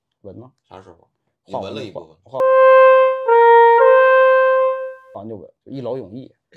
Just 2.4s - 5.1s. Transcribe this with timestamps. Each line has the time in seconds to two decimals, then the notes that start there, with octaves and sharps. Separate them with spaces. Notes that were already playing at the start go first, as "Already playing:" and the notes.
Already playing: C5
3.28 A#4
3.81 C5